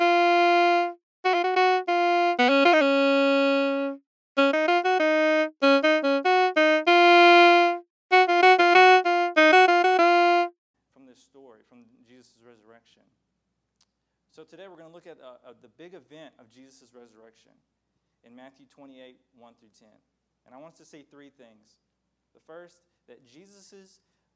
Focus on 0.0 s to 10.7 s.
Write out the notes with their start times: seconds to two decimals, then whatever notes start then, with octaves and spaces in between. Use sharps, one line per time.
0.01 F4
1.25 F#4
1.34 F4
1.44 F#4
1.56 F#4
1.88 F4
2.39 B3
2.50 C#4
2.65 F4
2.73 D#4
2.81 C#4
4.38 C#4
4.53 D#4
4.68 F4
4.85 F#4
4.99 D#4
5.63 C#4
5.84 D#4
6.03 C#4
6.25 F#4
6.56 D#4
6.87 F4
8.12 F#4
8.28 F4
8.43 F#4
8.59 F4
8.75 F#4
9.05 F4
9.37 D#4
9.53 F#4
9.68 F4
9.84 F#4
9.99 F4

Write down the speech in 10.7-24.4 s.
from this story, from Jesus' resurrection. So today we're going to look at uh, uh, the big event of Jesus' resurrection in Matthew 28 1 through 10. And I want us to say three things. The first, that Jesus'